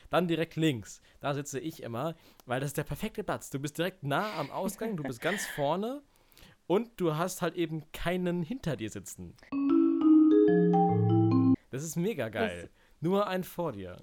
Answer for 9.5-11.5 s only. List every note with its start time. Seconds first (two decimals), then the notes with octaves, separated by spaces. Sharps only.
9.52 C#4
9.70 E4
10.01 D#4
10.31 G#4
10.48 F3
10.73 G5
10.89 A2
11.10 E4
11.31 C4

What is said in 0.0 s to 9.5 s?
Dann direkt links. Da sitze ich immer, weil das ist der perfekte Platz. Du bist direkt nah am Ausgang, du bist ganz vorne und du hast halt eben keinen hinter dir sitzen.